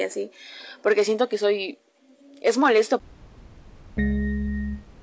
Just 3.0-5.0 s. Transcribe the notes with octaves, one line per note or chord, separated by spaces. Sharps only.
C#2 G#3 A#6